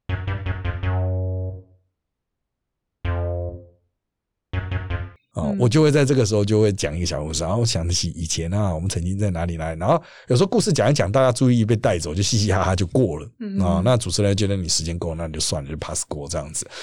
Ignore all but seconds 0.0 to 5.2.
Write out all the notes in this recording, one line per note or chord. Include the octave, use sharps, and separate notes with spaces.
F#2
G2
F#2
F2
F#2
F2
F#2
F#2
F2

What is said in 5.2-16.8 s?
啊，我就会在这个时候就会讲一个小故事，然后想起以前啊，我们曾经在哪里来，然后有时候故事讲一讲，大家注意力被带走，就嘻嘻哈哈就过了啊。那主持人觉得你时间够，那就算了，就 pass 过这样子。